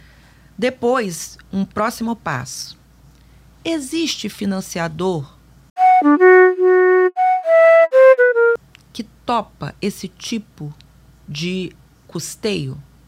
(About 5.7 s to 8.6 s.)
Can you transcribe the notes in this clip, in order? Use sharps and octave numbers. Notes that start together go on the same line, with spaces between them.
F#5
D4
F#4
F#4
F#5
E5
C5
B4
A#4